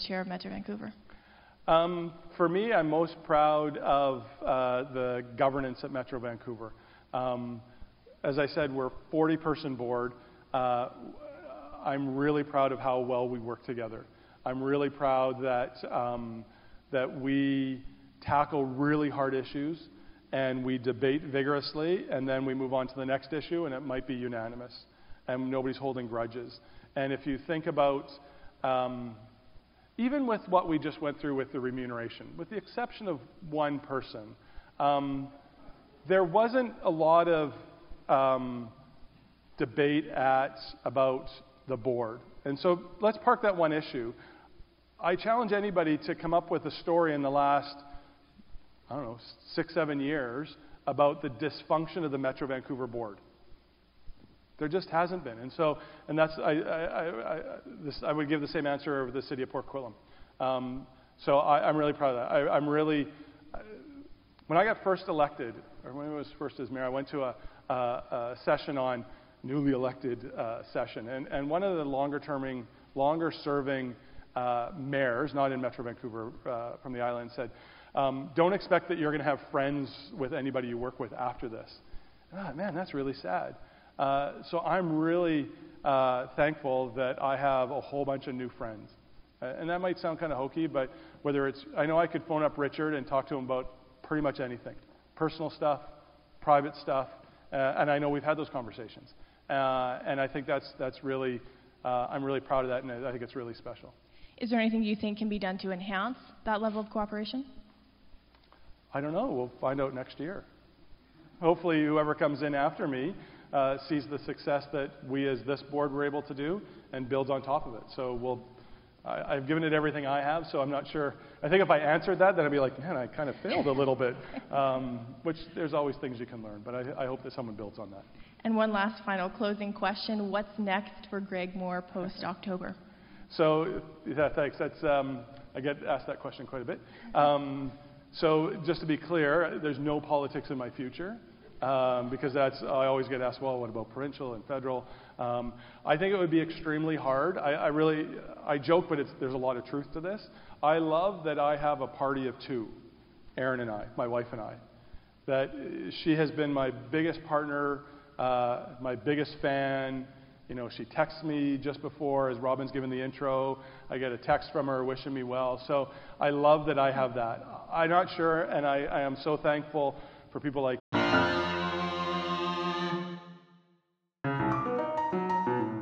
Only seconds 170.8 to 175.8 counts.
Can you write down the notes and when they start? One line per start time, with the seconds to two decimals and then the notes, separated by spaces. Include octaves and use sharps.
170.94 A#1 F3
171.13 F2 F6
174.24 C#3
174.39 C2
174.52 D6
174.66 B3
174.78 D#4
174.97 A#5
175.12 F#3
175.29 A#5
175.47 B2
175.59 A2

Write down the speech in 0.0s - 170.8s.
chair of Metro Vancouver? Um, for me, I'm most proud of uh, the governance at Metro Vancouver. Um, as I said, we're a 40 person board. Uh, I'm really proud of how well we work together. I'm really proud that, um, that we tackle really hard issues and we debate vigorously and then we move on to the next issue and it might be unanimous and nobody's holding grudges. And if you think about, um, even with what we just went through with the remuneration, with the exception of one person, um, there wasn't a lot of um, debate at about the board. And so let's park that one issue. I challenge anybody to come up with a story in the last, I don't know, six, seven years about the dysfunction of the Metro Vancouver board. There just hasn't been. And so, and that's, I, I, I, this, I would give the same answer over the city of Port Coquitlam. Um, so I, am really proud of that. I, am really, when I got first elected, or when I was first as mayor, I went to a, a, a session on newly elected uh, session. And, and one of the longer terming, longer serving uh, mayors, not in Metro Vancouver, uh, from the island, said, um, don't expect that you're going to have friends with anybody you work with after this. Ah, man, that's really sad. Uh, so I'm really uh, thankful that I have a whole bunch of new friends. Uh, and that might sound kind of hokey, but whether it's, I know I could phone up Richard and talk to him about pretty much anything personal stuff, private stuff, uh, and I know we've had those conversations. Uh, and I think that's, that's really, I'm really proud of that, and I think it's really special. Is there anything you think can be done to enhance that level of cooperation? I don't know. We'll find out next year. Hopefully, whoever comes in after me uh, sees the success that we as this board were able to do and builds on top of it. So we'll, I, I've given it everything I have, so I'm not sure. I think if I answered that, then I'd be like, man, I kind of failed a little bit, um, which there's always things you can learn, but I, I hope that someone builds on that. And one last final closing question What's next for Greg Moore post October? So, yeah, thanks. That's, um, I get asked that question quite a bit. Um, So just to be clear, there's no politics in my future. Um, because that's I always get asked, well, what about provincial and federal? Um, I think it would be extremely hard. I, I really I joke, but there's a lot of truth to this. I love that I have a party of two, Erin and I, my wife and I. That she has been my biggest partner, uh, my biggest fan. You know, she texts me just before, as Robin's given the intro. I get a text from her wishing me well. So I love that I have that. I'm not sure, and I, I am so thankful for people like